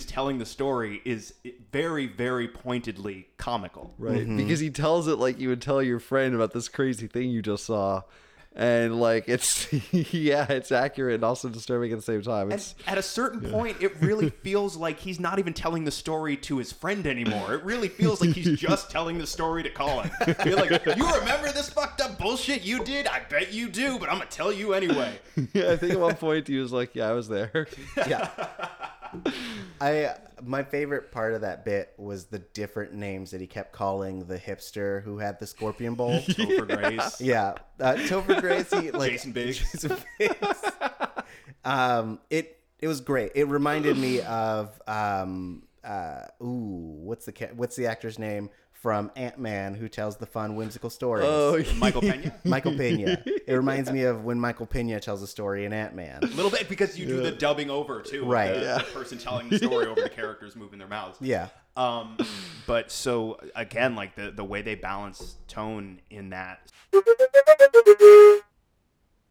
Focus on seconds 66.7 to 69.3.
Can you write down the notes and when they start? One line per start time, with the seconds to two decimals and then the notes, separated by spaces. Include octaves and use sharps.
66.93 G4
67.06 A#4
67.19 C5
67.34 C#5
67.47 D#5
67.59 C#5
67.74 A#4
67.86 G#4
68.00 G#4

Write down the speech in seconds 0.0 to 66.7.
telling the story is very, very pointedly comical. Right. Mm-hmm. Because he tells it like you would tell your friend about this crazy thing you just saw. And like it's yeah, it's accurate and also disturbing at the same time. It's at a certain point, it really feels like he's not even telling the story to his friend anymore. It really feels like he's just telling the story to Colin. You're like, you remember this fucked up bullshit you did? I bet you do, but I'm gonna tell you anyway. yeah, I think at one point he was like, Yeah, I was there. Yeah. I my favorite part of that bit was the different names that he kept calling the hipster who had the scorpion bowl. Topher Grace. yeah, uh, Topher Grace, he, like Jason Biggs. Jason Biggs. um, it it was great. It reminded me of um, uh, ooh, what's the what's the actor's name from Ant Man who tells the fun whimsical stories? Oh, Michael Pena. Michael Pena. It reminds me of when Michael Pena tells a story in Ant Man. A little bit because you do the dubbing over too, Right. The, Yeah. the person telling the story over the characters moving their mouths. Yeah. Um, but so again, like the the way they balance tone in that